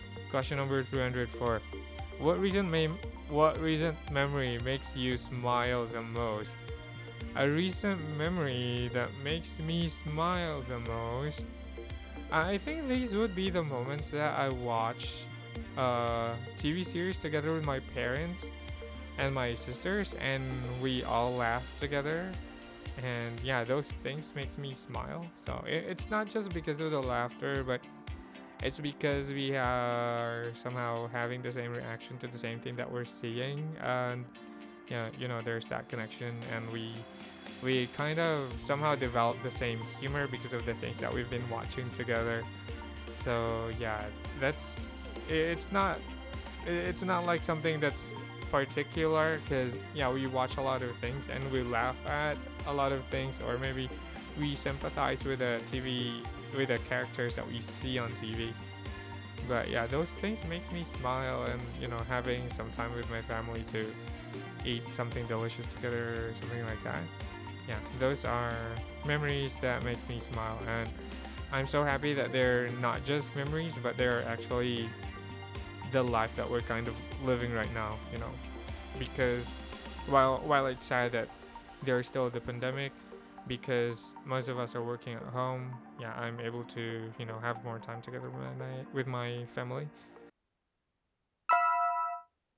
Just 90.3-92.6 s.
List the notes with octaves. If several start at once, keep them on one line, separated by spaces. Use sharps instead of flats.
F5 B5 E6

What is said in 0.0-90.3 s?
question number 304 what recent mem- what recent memory makes you smile the most a recent memory that makes me smile the most. I think these would be the moments that I watch uh, a TV series together with my parents and my sisters, and we all laugh together. And yeah, those things makes me smile. So it, it's not just because of the laughter, but it's because we are somehow having the same reaction to the same thing that we're seeing, and yeah, you know, there's that connection, and we we kind of somehow developed the same humor because of the things that we've been watching together. So yeah, that's it's not it's not like something that's particular because yeah we watch a lot of things and we laugh at a lot of things or maybe we sympathize with the TV with the characters that we see on TV. But yeah, those things makes me smile and you know having some time with my family to eat something delicious together or something like that yeah, those are memories that makes me smile, and I'm so happy that they're not just memories, but they're actually the life that we're kind of living right now. You know, because while while it's sad that there's still the pandemic because most of us are working at home yeah i'm able to you know have more time together with my, with my family.